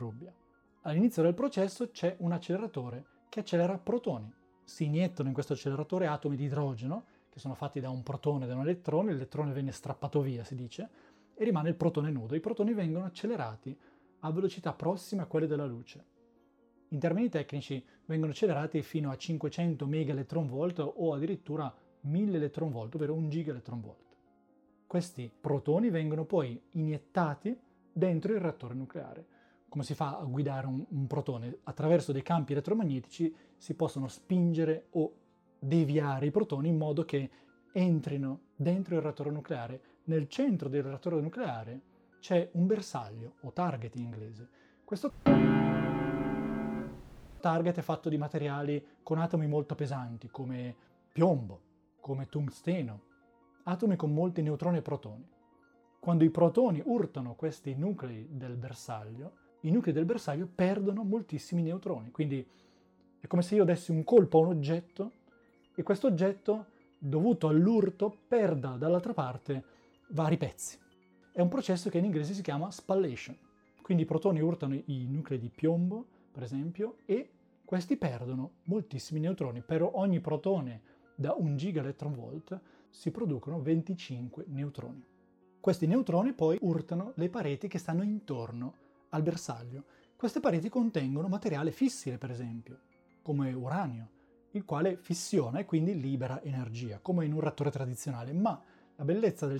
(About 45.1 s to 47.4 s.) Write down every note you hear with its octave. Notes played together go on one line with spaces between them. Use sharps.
D2 C3 D#3 C#4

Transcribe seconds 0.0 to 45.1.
Rubbia. All'inizio del processo c'è un acceleratore che accelera protoni. Si iniettano in questo acceleratore atomi di idrogeno, che sono fatti da un protone e da un elettrone, l'elettrone viene strappato via, si dice, e rimane il protone nudo. I protoni vengono accelerati a velocità prossime a quelle della luce. In termini tecnici vengono accelerati fino a 500 MeV o addirittura 1000 eV, ovvero 1 GeV. Questi protoni vengono poi iniettati dentro il reattore nucleare. Come si fa a guidare un, un protone? Attraverso dei campi elettromagnetici si possono spingere o deviare i protoni in modo che entrino dentro il reattore nucleare. Nel centro del reattore nucleare c'è un bersaglio, o target in inglese. Questo